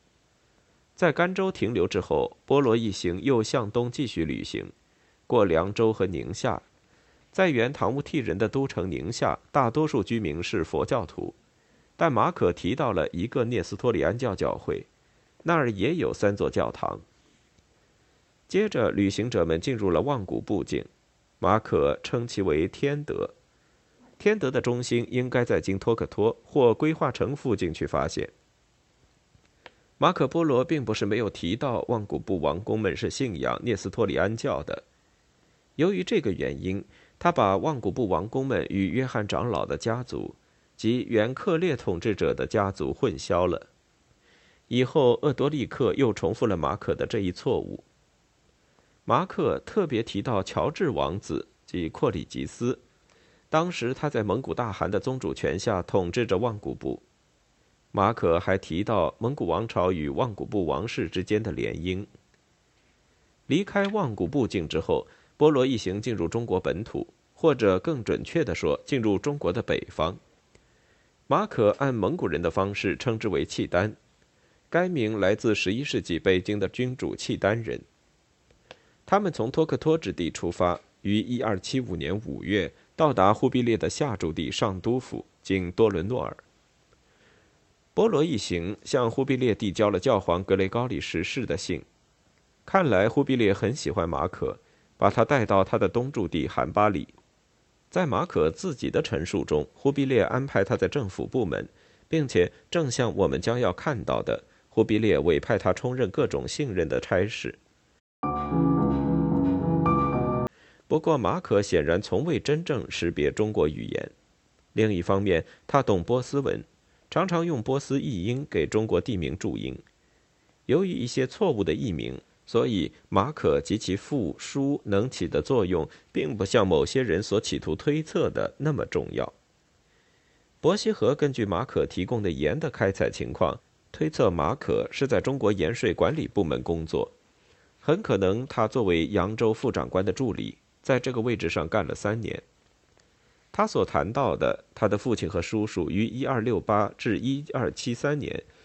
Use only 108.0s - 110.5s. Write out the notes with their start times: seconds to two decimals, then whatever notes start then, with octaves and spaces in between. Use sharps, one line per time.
108.23 D2 D6
108.51 C#3 E3
108.77 C#2
109.05 C#3 E3
109.32 F#2
109.59 C#3 E3
109.86 C#2 D6
110.13 B2 D6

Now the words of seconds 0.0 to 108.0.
在甘州停留之后，波罗一行又向东继续旅行，过凉州和宁夏，在原唐乌替人的都城宁夏，大多数居民是佛教徒，但马可提到了一个聂斯托里安教教会，那儿也有三座教堂。接着，旅行者们进入了望古布境，马可称其为天德。天德的中心应该在今托克托或规划城附近去发现。马可波罗并不是没有提到万古布王公们是信仰聂斯托里安教的，由于这个原因。他把万古布王公们与约翰长老的家族及原克列统治者的家族混淆了。以后，厄多利克又重复了马可的这一错误。马可特别提到乔治王子及阔里吉斯，当时他在蒙古大汗的宗主权下统治着望古部。马可还提到蒙古王朝与望古部王室之间的联姻。离开望古部境之后。波罗一行进入中国本土，或者更准确地说，进入中国的北方。马可按蒙古人的方式称之为契丹，该名来自11世纪北京的君主契丹人。他们从托克托之地出发，于1275年5月 到达忽必烈的下驻地上都府，经多伦诺尔。波罗一行向忽必烈递交了教皇格雷高利十世的信，看来忽必烈很喜欢马可。把他带到他的东驻地罕巴里，在马可自己的陈述中，忽必烈安排他在政府部门，并且正像我们将要看到的，忽必烈委派他充任各种信任的差事。